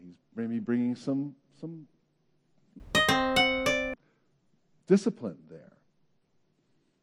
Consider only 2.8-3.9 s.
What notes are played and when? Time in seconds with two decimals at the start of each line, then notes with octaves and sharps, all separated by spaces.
2.95 D#5
3.08 C4
3.36 F#5
3.66 D5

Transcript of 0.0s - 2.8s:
He's maybe bringing some, some